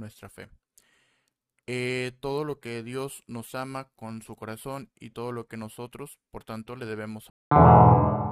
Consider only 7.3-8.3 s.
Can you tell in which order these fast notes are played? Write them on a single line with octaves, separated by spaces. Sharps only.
D3 E2 B2 G#2